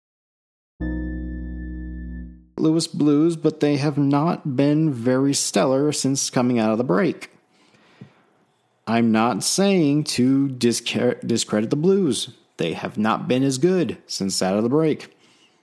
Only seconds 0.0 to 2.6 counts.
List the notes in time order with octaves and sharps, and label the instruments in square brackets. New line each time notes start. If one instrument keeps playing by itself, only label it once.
[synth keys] B1 F3 B3 D#4 A6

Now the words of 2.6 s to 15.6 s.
Louis Blues, but they have not been very stellar since coming out of the break. I'm not saying to discredit the Blues. They have not been as good since out of the break.